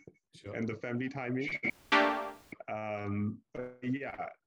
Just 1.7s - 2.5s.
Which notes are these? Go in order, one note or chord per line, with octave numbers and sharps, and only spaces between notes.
A3 A#3 D4 G4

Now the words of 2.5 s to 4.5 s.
Um, but yeah,